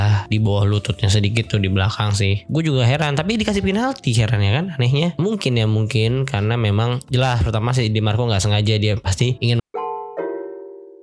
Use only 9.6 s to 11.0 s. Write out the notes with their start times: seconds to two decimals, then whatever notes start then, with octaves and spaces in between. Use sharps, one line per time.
9.74 G#4 A#4 F#5 A5 C6
10.17 E4 F4 G4 A#4 C#5 E5